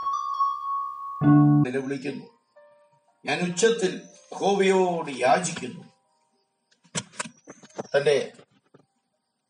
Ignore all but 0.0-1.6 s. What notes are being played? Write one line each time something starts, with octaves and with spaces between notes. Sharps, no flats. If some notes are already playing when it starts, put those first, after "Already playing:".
Already playing: C#6
D6
C#6
D3 A3 D4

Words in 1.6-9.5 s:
നിലവിളിക്കുന്നു. ഞാൻ ഉച്ചത്തിൽ ഹോവിയോട് യാചിക്കുന്നു. തന്റെ